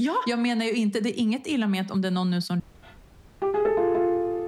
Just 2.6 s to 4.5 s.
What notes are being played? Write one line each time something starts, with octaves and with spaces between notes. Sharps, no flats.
G4
G#4
A4
F4
F4